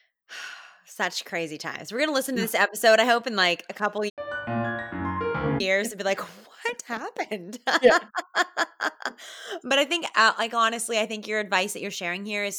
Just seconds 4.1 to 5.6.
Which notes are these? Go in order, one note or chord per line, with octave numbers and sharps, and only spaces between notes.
D5
F#6
A#2
G#6
A#6
F#2
C6
A#4
D2
C#3